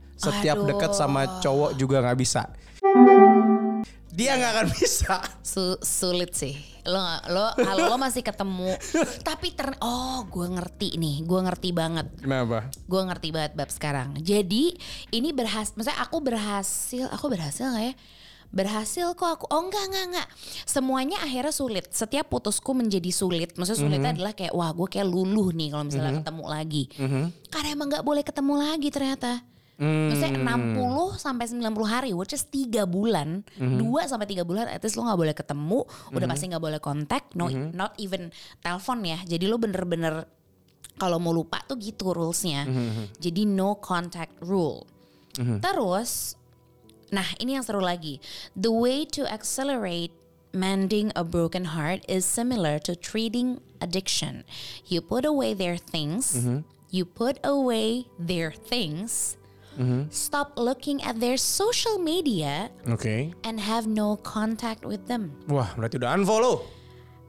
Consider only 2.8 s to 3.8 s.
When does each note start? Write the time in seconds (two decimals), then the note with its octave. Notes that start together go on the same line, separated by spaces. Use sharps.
2.84 G4
2.95 B3
3.06 G4
3.17 A3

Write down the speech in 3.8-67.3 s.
Dia nggak akan bisa. Su- sulit sih. Lo lo kalau lo masih ketemu tapi ter oh gue ngerti nih, gue ngerti banget. Kenapa? Gue ngerti banget bab sekarang. Jadi ini berhasil, maksudnya aku berhasil, aku berhasil nggak ya? Berhasil kok aku. Oh enggak enggak enggak. Semuanya akhirnya sulit. Setiap putusku menjadi sulit. Maksudnya sulitnya adalah kayak wah gue kayak luluh nih kalau misalnya ketemu lagi. Karena emang nggak boleh ketemu lagi ternyata. Maksudnya 60 sampai 90 hari which is 3 bulan. 2 sampai 3 bulan at least lo gak boleh ketemu, udah pasti gak boleh kontak, no not even telepon ya. Jadi lo bener-bener kalau mau lupa tuh gitu rulesnya. Jadi no contact rule. Terus, nah ini yang seru lagi. The way to accelerate mending a broken heart is similar to treating addiction. You put away their things. You put away their things. Stop looking at their social media Oke. and have no contact with them. Wah, berarti udah unfollow.